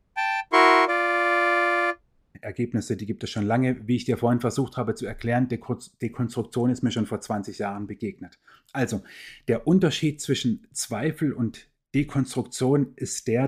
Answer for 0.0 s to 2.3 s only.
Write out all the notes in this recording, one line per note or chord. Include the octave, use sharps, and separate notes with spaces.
G5 A5
E4 F#4 A#4 C6 C#6
F4 D5